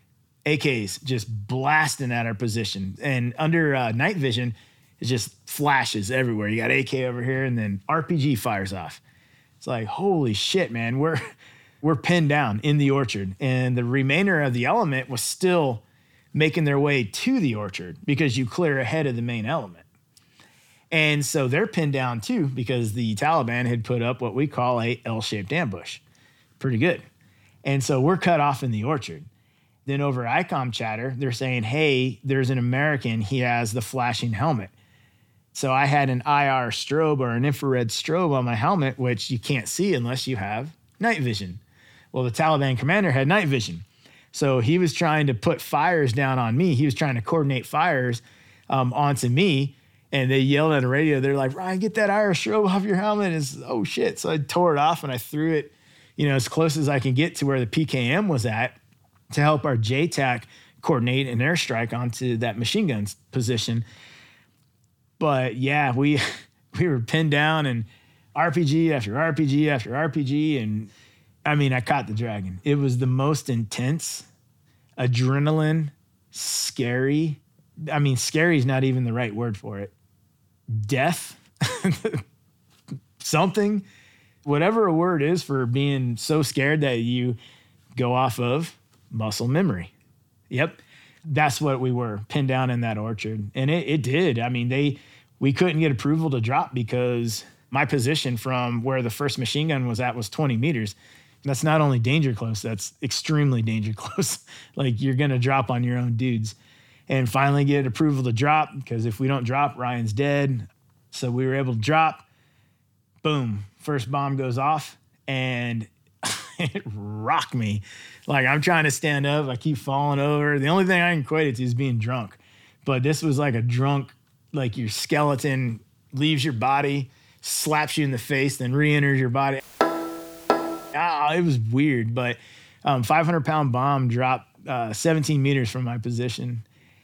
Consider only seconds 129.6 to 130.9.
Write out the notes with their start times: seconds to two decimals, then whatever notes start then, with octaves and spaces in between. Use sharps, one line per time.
129.81 E3
130.50 E3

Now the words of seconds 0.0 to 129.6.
AKs just blasting at our position. And under uh, night vision, it just flashes everywhere. You got AK over here, and then RPG fires off. It's like, holy shit, man. We're we're pinned down in the orchard. And the remainder of the element was still making their way to the orchard because you clear ahead of the main element. And so they're pinned down too because the Taliban had put up what we call a L-shaped ambush. Pretty good. And so we're cut off in the orchard. Then over ICOM chatter, they're saying, hey, there's an American, he has the flashing helmet. So I had an IR strobe or an infrared strobe on my helmet, which you can't see unless you have night vision. Well, the Taliban commander had night vision. So he was trying to put fires down on me. He was trying to coordinate fires um, onto me. And they yelled at the radio. They're like, Ryan, get that IR strobe off your helmet. It's, oh shit. So I tore it off and I threw it, you know, as close as I can get to where the PKM was at to help our JTAC coordinate an airstrike onto that machine gun position. But yeah, we we were pinned down and RPG after RPG after RPG and I mean, I caught the dragon. It was the most intense, adrenaline, scary. I mean, scary is not even the right word for it. Death, something, whatever a word is for being so scared that you go off of muscle memory. Yep. That's what we were pinned down in that orchard. And it, it did. I mean, they we couldn't get approval to drop because my position from where the first machine gun was at was 20 meters. That's not only danger close, that's extremely danger close. like you're gonna drop on your own dudes. And finally get approval to drop because if we don't drop, Ryan's dead. So we were able to drop. Boom. First bomb goes off. And it rocked me. Like I'm trying to stand up, I keep falling over. The only thing I can equate it to is being drunk. But this was like a drunk, like your skeleton leaves your body, slaps you in the face, then re-enters your body.